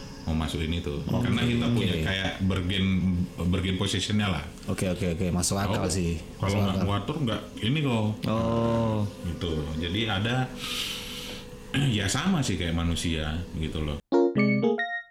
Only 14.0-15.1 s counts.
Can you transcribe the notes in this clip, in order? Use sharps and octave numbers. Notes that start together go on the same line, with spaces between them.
C#4 F4 A#4
C3 G#3 D5 C#7
A3 A#3 G#4
F5 A#6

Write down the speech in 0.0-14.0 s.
mau masukin itu. Karena kita punya kayak bergen bergen positionnya lah. Oke oke oke. Masuk akal sih. Kalau nggak ngatur nggak ini kok. Oh. Gitu. Jadi ada ya sama sih kayak manusia gitu loh.